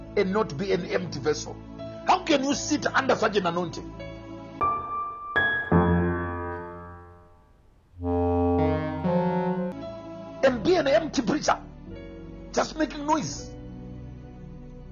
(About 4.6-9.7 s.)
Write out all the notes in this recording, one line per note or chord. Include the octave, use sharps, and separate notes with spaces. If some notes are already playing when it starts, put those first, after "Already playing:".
D6
G#6
F2
F2
D#3
F3 F#3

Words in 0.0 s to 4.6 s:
and not be an empty vessel? How can you sit under such an anointing